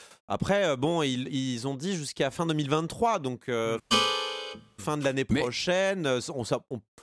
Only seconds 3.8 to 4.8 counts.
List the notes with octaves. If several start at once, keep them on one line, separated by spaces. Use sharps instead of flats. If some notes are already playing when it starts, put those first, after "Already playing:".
D4 G#4 A4 B4 C5 D5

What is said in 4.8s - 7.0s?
fin de l'année prochaine. On, on,